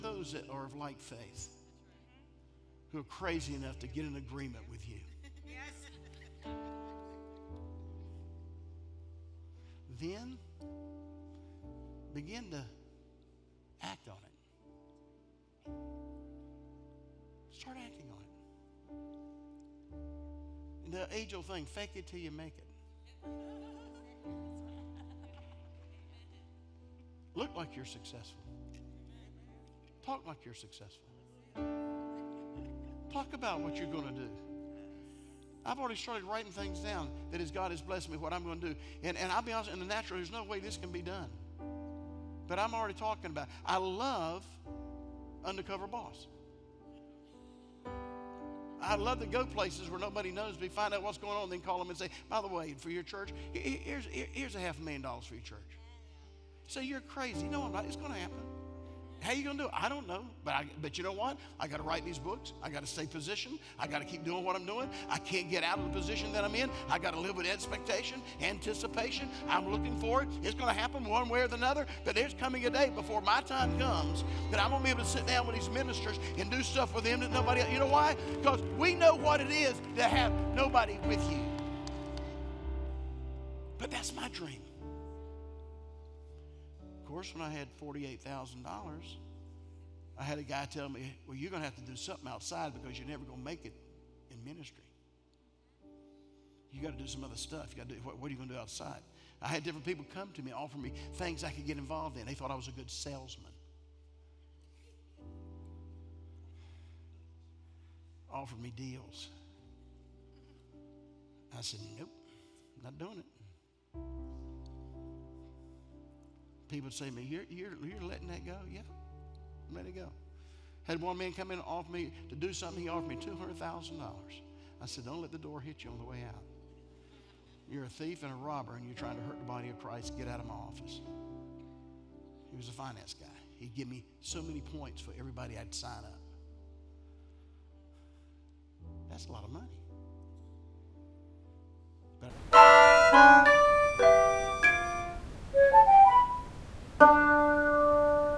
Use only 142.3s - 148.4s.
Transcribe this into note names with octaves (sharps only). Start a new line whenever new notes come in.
D4 B4 E5 A5 C6 E6 F6
C#4 D4 G#5 B5 C6
D5 D6 A6
G4 B4 E5
F4 G#6 D7
C#5
A5
G5
B5
D4